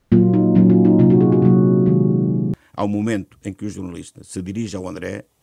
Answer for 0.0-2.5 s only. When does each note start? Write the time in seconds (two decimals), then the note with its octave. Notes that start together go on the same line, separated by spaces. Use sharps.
0.12 A#2 F#3 A#3 F4
0.34 D#4
0.55 A#2 F#3 A#3 C#4
0.70 F4
0.85 D#4
0.99 C3 F#3 A#3 F4
1.10 F#4
1.21 G#4
1.32 F#4
1.42 C3 F#3 A#3
1.86 D#3 G#3